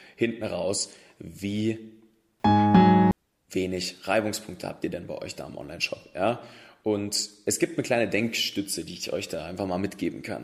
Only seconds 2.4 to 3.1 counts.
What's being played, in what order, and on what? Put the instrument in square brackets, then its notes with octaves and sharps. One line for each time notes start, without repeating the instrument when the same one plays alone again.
[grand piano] G#2 G#5
F#3 G#5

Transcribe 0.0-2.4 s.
hinten raus, wie